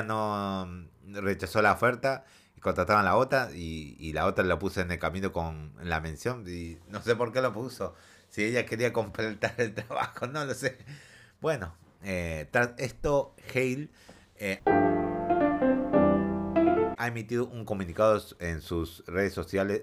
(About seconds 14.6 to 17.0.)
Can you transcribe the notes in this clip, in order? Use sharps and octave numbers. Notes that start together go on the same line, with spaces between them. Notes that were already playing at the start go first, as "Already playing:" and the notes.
G2 F3 A3 G4
F4
D4
C4
F2 E3 G3 D4
E4
F4
A4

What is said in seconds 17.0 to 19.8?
ha emitido un comunicado en sus redes sociales